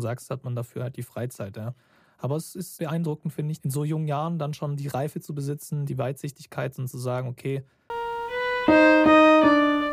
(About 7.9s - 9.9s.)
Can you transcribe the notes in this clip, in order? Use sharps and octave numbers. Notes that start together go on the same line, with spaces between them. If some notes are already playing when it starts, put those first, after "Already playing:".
Already playing: A#4
B4
D#4 C5
D#4 D#5
D4 D5